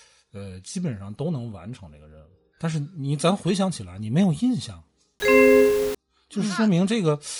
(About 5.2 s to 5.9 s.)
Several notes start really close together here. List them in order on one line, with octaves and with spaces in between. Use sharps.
G#4 C5 C4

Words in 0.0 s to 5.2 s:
呃，基本上都能完成这个任务。但是你咱回想起来，你没有印象，